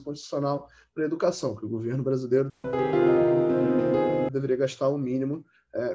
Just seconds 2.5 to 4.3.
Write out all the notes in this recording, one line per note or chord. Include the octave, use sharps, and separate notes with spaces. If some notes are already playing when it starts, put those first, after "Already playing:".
C3 B4
G#4
D#3 G4
C3 F4
D#3 D#4
C3
D#3
C3 C4
C4
D#3 B3
C3 C4
D#3 G#4
C3